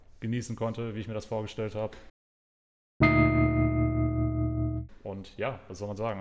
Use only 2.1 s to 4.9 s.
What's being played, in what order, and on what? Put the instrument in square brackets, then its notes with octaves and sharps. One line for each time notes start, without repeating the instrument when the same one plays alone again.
[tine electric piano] D2 A#2 D#4 E5 D#6 C7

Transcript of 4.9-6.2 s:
Und ja, was soll man sagen?